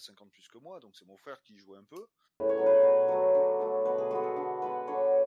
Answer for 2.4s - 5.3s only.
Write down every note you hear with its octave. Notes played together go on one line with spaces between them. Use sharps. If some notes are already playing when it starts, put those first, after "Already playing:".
Already playing: A2 C#3 A3 B4
C#5
F#3 B3
B4
B2
F#3 A3
D3
F#3 A3
B2 B4
G#4
G#3 B3 F#4
A4
D3
G#3 B3 B4
D3 C#5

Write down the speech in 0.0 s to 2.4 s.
50 plus que moi, donc c'est mon frère qui jouait un peu.